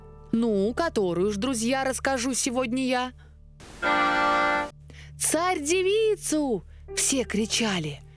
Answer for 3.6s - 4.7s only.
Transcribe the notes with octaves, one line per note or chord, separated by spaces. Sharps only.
F3 G3 A#3 D4